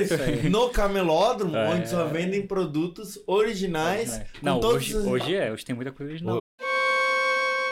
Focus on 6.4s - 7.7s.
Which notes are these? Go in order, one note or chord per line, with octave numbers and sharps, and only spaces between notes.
C5 C#6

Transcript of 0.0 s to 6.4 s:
isso aí. No camelódromo, É. onde só vendem produtos originais. Não, hoje, os- hoje é, hoje tem muita coisa original.